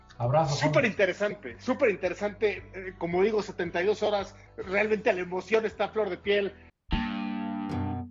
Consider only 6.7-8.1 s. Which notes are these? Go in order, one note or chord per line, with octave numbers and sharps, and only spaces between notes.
G2 A#3
F#2 B2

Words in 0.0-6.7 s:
Abrazo. Súper interesante, súper interesante. Eh, como digo, 72 horas, realmente la emoción está a flor de piel.